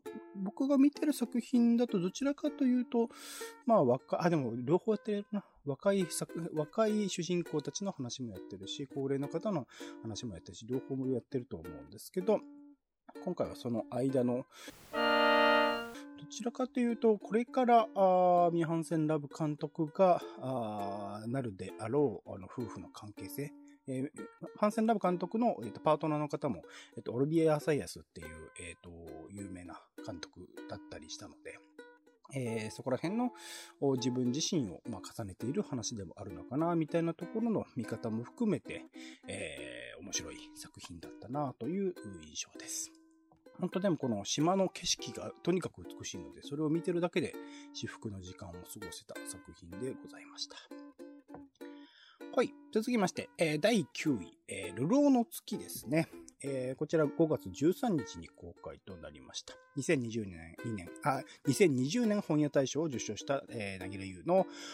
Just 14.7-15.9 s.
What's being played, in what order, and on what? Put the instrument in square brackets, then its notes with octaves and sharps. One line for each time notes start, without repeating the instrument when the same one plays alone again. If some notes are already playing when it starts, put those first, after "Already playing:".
[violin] A#3 F6 [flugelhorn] D4 [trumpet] D#5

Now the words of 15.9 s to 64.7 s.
どちらかというと、これから、あミハンセン・ラブ監督が、あなるであろう、あの、夫婦の関係性。えー、ハンセン・ラブ監督の、えーと、パートナーの方も、えっ、ー、と、オルビエ・アサイアスっていう、えっ、ー、と、有名な監督だったりしたので、えー、そこら辺の自分自身を、まあ、重ねている話でもあるのかな、みたいなところの見方も含めて、えー、面白い作品だったな、という印象です。本当でもこの島の景色がとにかく美しいので、それを見てるだけで至福の時間を過ごせた作品でございました。はい。続きまして、えー、第9位、えー、流浪の月ですね。えー、こちら5月13日に公開となりました。2020年、2年、あ、2020年本屋大賞を受賞した、えー、なぎらゆうの